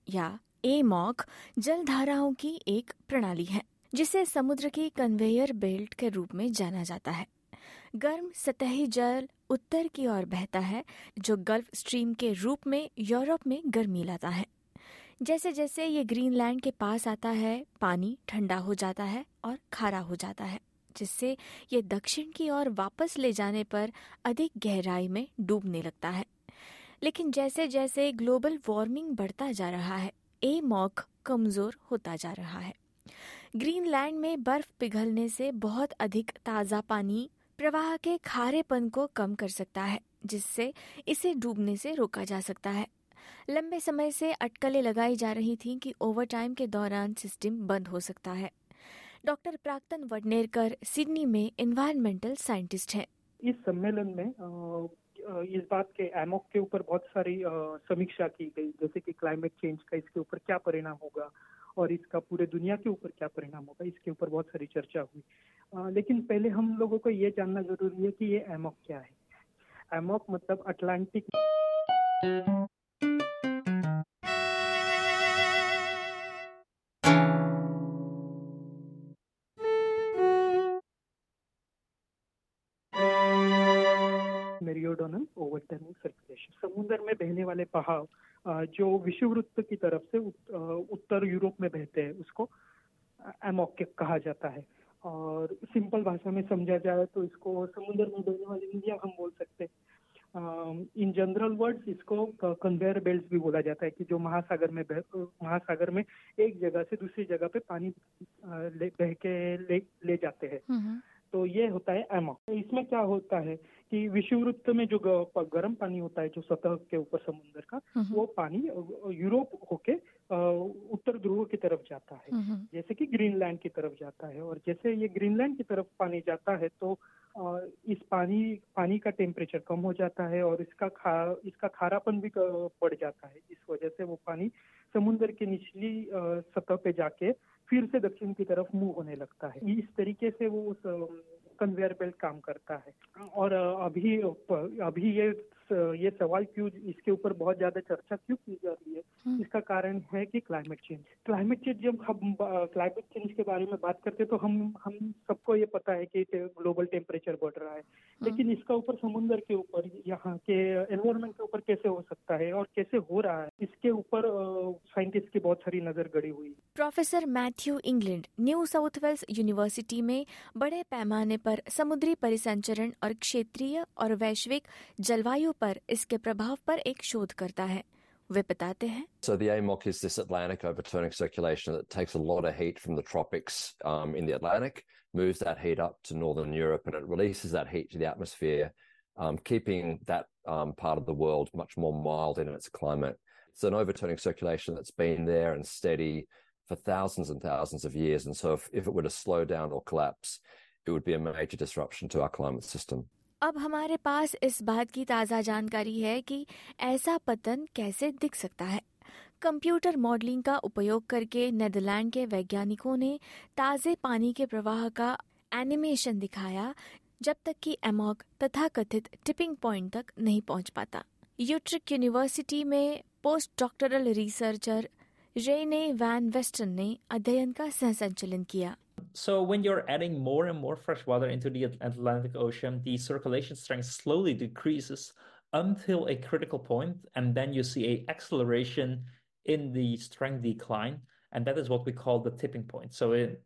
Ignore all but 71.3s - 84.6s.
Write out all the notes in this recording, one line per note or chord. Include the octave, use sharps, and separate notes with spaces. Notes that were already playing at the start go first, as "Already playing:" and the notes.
D#5
F#5
F#3
G3
D4
D5
C4
F#3
D#3
F#4 E5
C#3 E3 C#4 D4
A4
F#4
G3 D5 B5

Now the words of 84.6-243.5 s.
मेरियोडोनल ओवरटर्निंग सर्कुलेशन समुद्र में बहने वाले पहाड़ जो विषुववृत्त की तरफ़ से उत्तर यूरोप में बहते हैं, उसको एमोक कहा जाता है। और सिंपल भाषा में समझा जाए तो इसको समुद्र में बहने वाली नदियाँ हम बोल सकते हैं। इन जनरल वर्ड्स इसको कन्वेयर बेल्ट भी बोला जाता है कि जो महासागर में महासागर में एक जगह से दूसरी जगह पे पानी बह के ले, ले जाते हैं। तो ये होता है एमॉक इसमें क्या होता है कि विषुववृत्त में जो गर्म पानी होता है जो सतह के ऊपर समुद्र का वो पानी यूरोप होके उत्तर ध्रुव की तरफ़ जाता है। जैसे कि ग्रीनलैंड की तरफ़ जाता है और जैसे ये ग्रीनलैंड की तरफ़ पानी जाता है तो इस पानी पानी का टेम्परेचर कम हो जाता है और इसका खा इसका खारापन भी बढ़ जाता है। इस वजह से वो पानी समुद्र के निचली सतह पे जाके फिर से दक्षिण की तरफ़ मूव होने लगता है। इस तरीके से वो उस कन्वेयर बेल्ट काम करता है। और अभी अभी ये ये सवाल क्यों इसके ऊपर बहुत ज़्यादा चर्चा क्यों की जा रही है? इसका कारण है कि क्लाइमेट चेंज क्लाइमेट चेंज जब हम क्लाइमेट चेंज के बारे में बात करते हैं तो हम हम सबको ये पता है कि ग्लोबल टेम्परेचर बढ़ रहा है। लेकिन इसका ऊपर समुद्र के ऊपर यहाँ के एनवायरमेंट के ऊपर कैसे हो सकता है और कैसे हो रहा है इसके ऊपर साइंटिस्ट की बहुत सारी नज़र गड़ी हुई। Professor Matthew England New South Wales university में बड़े पैमाने पर समुद्री परिसंचरण और क्षेत्रीय और वैश्विक जलवायु पर इसके प्रभाव पर एक शोध करता है वे बताते हैं So the AMOC is this Atlantic overturning circulation that takes a lot of heat from the tropics um, in the Atlantic, moves that heat up to northern Europe, and it releases that heat to the atmosphere, um, keeping that um, part of the world much more mild in its climate. It's an overturning circulation that's been there and steady for thousands and thousands of years. And so if, if it were to slow down or collapse, it would be a major disruption to our climate system. अब हमारे पास इस बात की ताज़ा जानकारी है कि ऐसा पतन कैसे दिख सकता है। कंप्यूटर मॉडलिंग का उपयोग करके नेदरलैंड के वैज्ञानिकों ने ताज़े पानी के प्रवाह का एनिमेशन दिखाया, जब तक कि एमॉक तथा कथित टिपिंग पॉइंट तक नहीं पहुँच पाता। यूट्रिक यूनिवर्सिटी में post doctoral researcher Rene van Westen ने अध्ययन का सह संचलन किया। So when you're adding more and more fresh water into the Atlantic Ocean, the circulation strength slowly decreases until a critical point, and then you see a acceleration in the strength decline, and that is what we call the tipping point. So it,